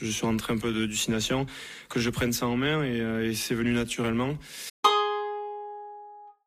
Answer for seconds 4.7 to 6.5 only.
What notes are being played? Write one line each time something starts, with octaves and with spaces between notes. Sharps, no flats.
G#4 C6 D#6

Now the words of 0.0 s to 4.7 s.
suis rentré un peu d'hallucination, que je prenne ça en main et, et c'est venu naturellement.